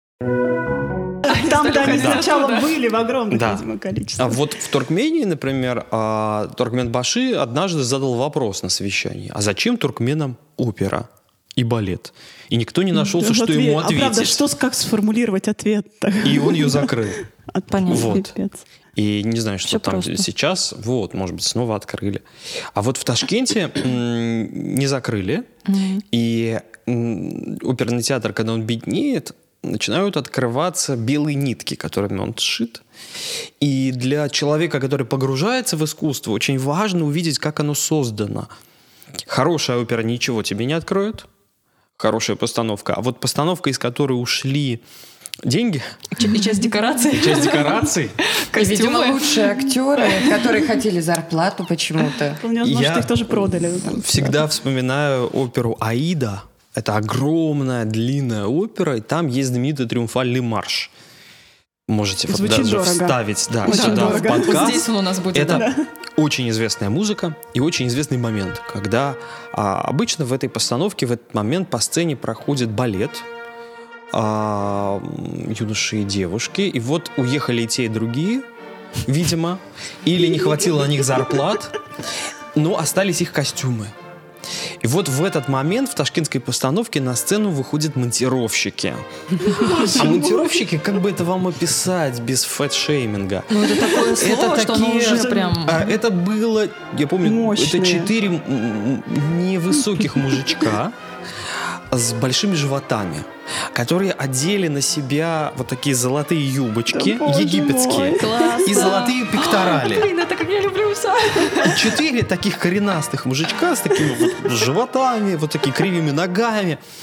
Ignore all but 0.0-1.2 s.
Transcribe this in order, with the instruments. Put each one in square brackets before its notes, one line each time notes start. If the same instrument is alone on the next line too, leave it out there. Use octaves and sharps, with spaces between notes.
[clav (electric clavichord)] B2 [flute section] B4
[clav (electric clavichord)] E4
C#2
F#3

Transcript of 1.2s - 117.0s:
Там, да, они сначала были в огромном, видимо, количестве. А вот в Туркмении, например, а, Туркменбаши однажды задал вопрос на совещании. А зачем туркменам опера и балет? И никто не нашелся, что Ответ- ему А правда, ответить. что, с- как сформулировать ответ-то? И он ее закрыл. От- Понятно. Вот. Пипец. И не знаю, что Всё там просто. сейчас. Вот, может быть, снова открыли. А вот в Ташкенте не закрыли. И оперный театр, когда он беднеет, начинают открываться белые нитки, которыми он сшит. И для человека, который погружается в искусство, очень важно увидеть, как оно создано. Хорошая опера ничего тебе не откроет. Хорошая постановка. А вот постановка, из которой ушли деньги, И часть декорации. часть декораций, И, видимо, Костюмы. лучшие актеры, которые хотели зарплату почему-то. Вполне возможно, Я что их тоже продали. там. Всегда вспоминаю оперу «Аида». Это огромная, длинная опера, и там есть знаменитый триумфальный марш. можете вот Звучит даже дорого. вставить да, Очень сюда в дорого. подкаст. Здесь он у нас будет. Это да. очень известная музыка и очень известный момент, когда а, обычно в этой постановке в этот момент по сцене проходит балет а, юноши и девушки, и вот уехали и те, и другие, видимо, или не хватило на них зарплат, но остались их костюмы. И вот в этот момент в ташкентской постановке на сцену выходят монтировщики. А монтировщики, как бы это вам описать без фэт-шейминга? Ну, это такое слово, Это что оно такие- уже прям... А, это было, я помню, Мощные. это четыре невысоких мужичка с большими животами, которые одели на себя вот такие золотые юбочки Да, египетские и золотые пекторали. Блин, это как я люблю все. И четыре таких коренастых мужичка с такими вот животами, вот такими кривыми ногами.